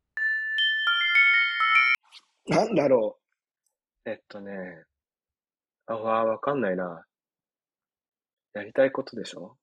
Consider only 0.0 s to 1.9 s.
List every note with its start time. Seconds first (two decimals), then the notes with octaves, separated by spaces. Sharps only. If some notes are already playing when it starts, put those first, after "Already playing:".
0.17 A6
0.58 G7
0.87 F6
1.01 C7
1.15 C#7
1.34 A#6
1.60 E6
1.75 D7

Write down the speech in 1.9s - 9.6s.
なんだろう。えっとね。あ、わわかんないな。やりたいことでしょ？